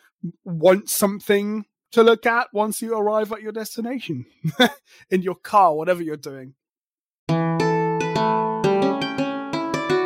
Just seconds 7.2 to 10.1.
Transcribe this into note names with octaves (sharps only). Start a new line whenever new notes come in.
E3
A4
B4
A3
G3
C#4
G5
C#4
E4
D5
F#4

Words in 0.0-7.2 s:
want something to look at once you arrive at your destination in your car, whatever you're doing.